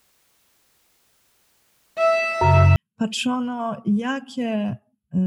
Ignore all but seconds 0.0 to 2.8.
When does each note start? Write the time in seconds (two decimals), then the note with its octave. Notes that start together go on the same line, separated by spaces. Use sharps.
1.98 E5
2.41 F#2 C#3